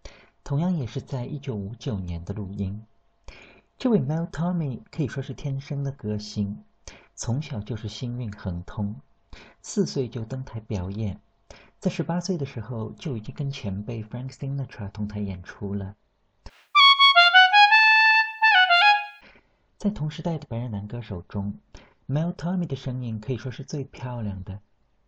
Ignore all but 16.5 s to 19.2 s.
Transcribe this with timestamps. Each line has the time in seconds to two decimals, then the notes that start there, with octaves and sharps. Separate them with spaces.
16.75 D6
16.80 C#6
16.98 C#6
17.15 F5
17.33 F#5
17.52 G#5
17.70 A5
18.41 A5
18.51 G#5
18.55 F#5
18.69 F5
18.81 G#5